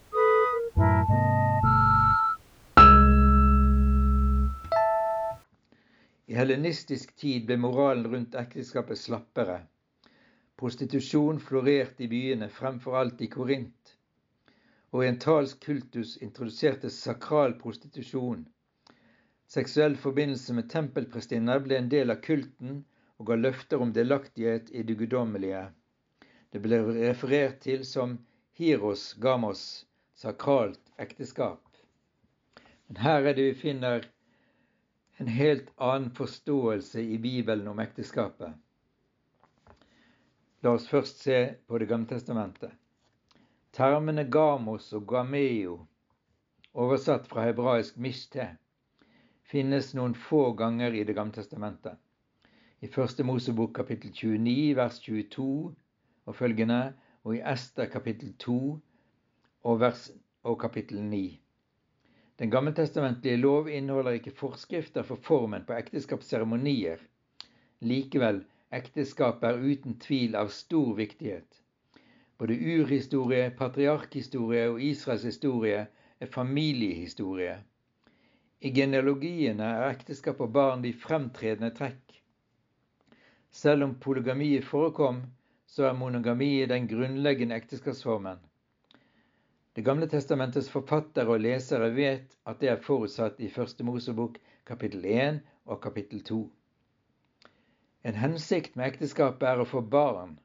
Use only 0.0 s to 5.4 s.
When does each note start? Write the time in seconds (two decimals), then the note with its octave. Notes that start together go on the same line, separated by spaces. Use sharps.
0.13 A4 B4 D#6
0.52 A#4
0.77 F#2 A2 F#3 E4 A#4 B4 A5
1.08 G#2 C3 A#3 D#5
1.62 G1 B2 A3 E6 F6
2.77 C2 G#3 E6 G#6
4.72 E5 A5